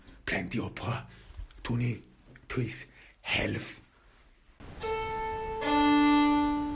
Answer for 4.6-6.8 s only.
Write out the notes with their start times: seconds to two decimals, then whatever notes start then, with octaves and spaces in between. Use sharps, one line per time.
4.80 A4
5.61 D4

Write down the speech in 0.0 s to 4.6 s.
plenty of opportunities, health,